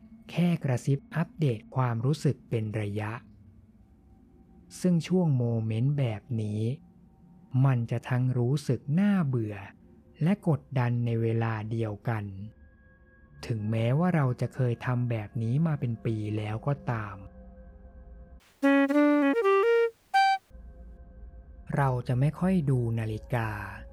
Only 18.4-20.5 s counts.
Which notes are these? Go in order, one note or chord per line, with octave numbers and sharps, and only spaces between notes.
C#4
C#4
D4
C#4
A#4
G4
A#4
G5